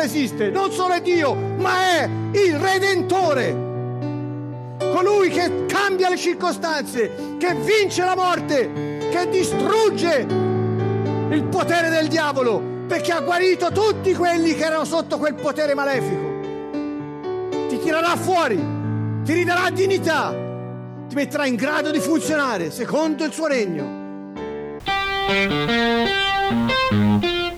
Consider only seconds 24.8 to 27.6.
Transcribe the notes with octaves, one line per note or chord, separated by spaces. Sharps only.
G4
G3
D3
A#3
G4
A#2
C5
G#2
F4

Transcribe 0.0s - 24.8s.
esiste, non solo è Dio, ma è il Redentore colui che cambia le circostanze, che vince la morte, che distrugge il potere del diavolo, perché ha guarito tutti quelli che erano sotto quel potere malefico. Ti tirerà fuori, ti ridarà dignità, ti metterà in grado di funzionare secondo il suo regno.